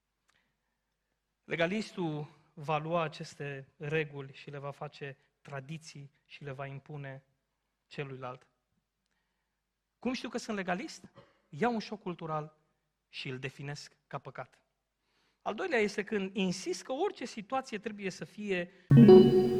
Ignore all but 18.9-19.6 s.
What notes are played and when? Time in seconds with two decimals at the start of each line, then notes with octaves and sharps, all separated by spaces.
18.91 C#3
18.97 A#3
19.03 G#3
19.08 F#4